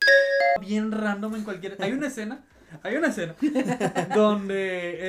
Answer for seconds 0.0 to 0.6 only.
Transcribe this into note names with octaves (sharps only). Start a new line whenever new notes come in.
G#6
C#5 A#6
F5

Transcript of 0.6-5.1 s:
bien random en cualquier. Hay una escena. Hay una escena. donde